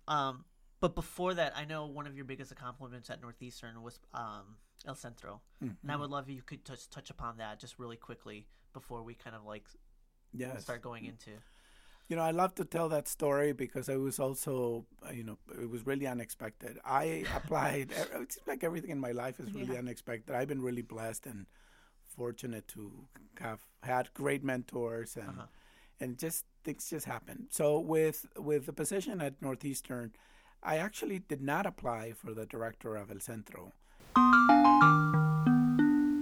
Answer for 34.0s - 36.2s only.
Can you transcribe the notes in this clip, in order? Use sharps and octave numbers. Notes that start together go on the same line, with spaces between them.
B3 C6 D#6
D6 F6
D4 F5 G#5
G#5 C6
D#3 D6 F6
D#3
B3
D4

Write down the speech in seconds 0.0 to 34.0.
Um, but before that, I know one of your biggest accomplishments at Northeastern was um, El Centro, and I would love if you could touch touch upon that just really quickly before we kind of like Yes. start going into. You know, I love to tell that story because it was also, uh, you know, it was really unexpected. I applied. It seems like everything in my life is really unexpected. I've been really blessed and fortunate to have had great mentors and and just things just happen. So with with the position at Northeastern, I actually did not apply for the director of El Centro.